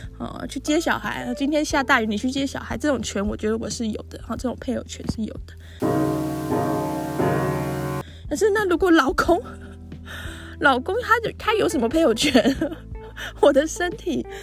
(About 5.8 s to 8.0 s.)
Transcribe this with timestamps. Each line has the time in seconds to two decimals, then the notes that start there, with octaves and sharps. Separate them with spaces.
5.82 D#2 C#3 F#3 D#4
6.50 D#2 C#3 F#3 D#4
7.19 D#2 C#3 F#3 D#4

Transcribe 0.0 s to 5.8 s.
啊、去接小孩，今天下大雨，你去接小孩，这种权我觉得我是有的。哈，这种配偶权是有的。